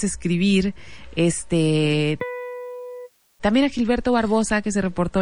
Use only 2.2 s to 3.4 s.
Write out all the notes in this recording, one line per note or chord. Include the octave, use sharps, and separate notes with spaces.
B4